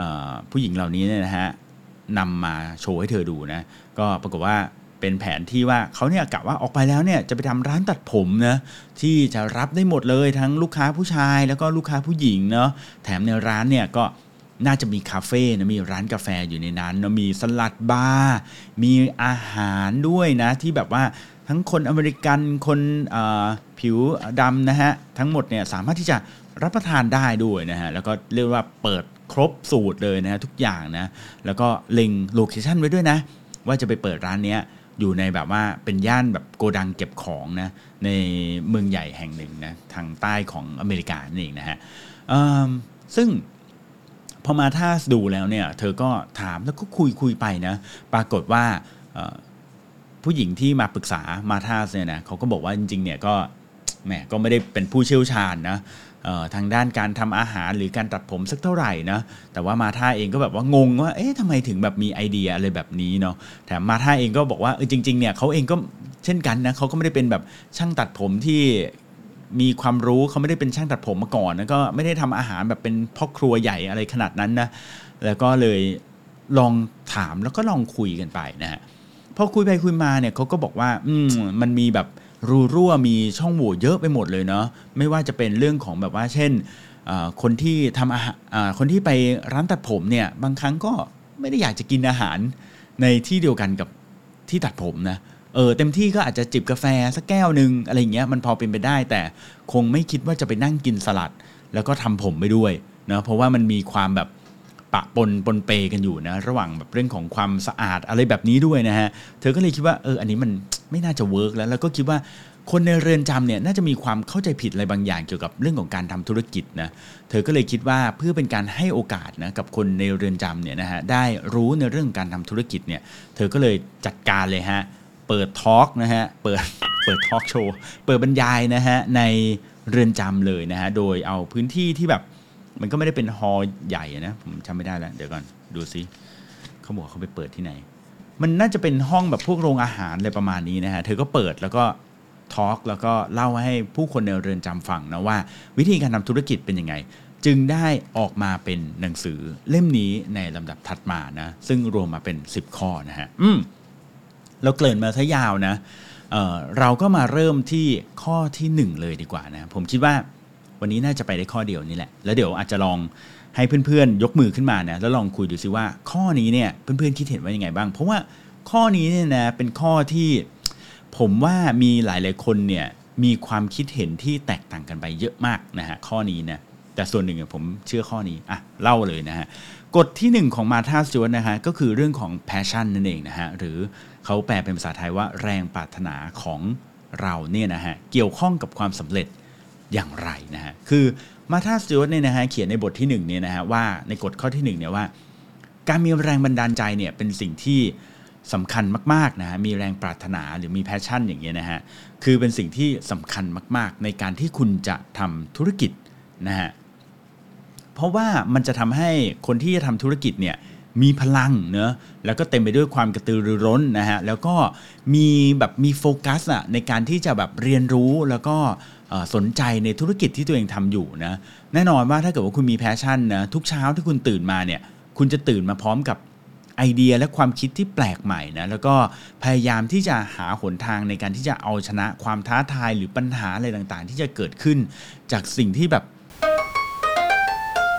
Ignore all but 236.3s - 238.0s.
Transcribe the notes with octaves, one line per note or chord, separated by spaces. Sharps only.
D#4
C#6
C#6
D#5
F4
G5
A5
F5